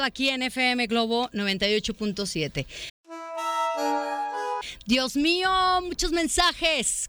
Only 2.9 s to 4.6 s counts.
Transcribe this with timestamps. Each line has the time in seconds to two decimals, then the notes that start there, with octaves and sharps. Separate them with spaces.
3.08 E4
3.37 E5 A#5
3.77 D4 A#4 G#5
4.00 G#5
4.33 G#4 B4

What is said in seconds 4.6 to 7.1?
Dios mío, muchos mensajes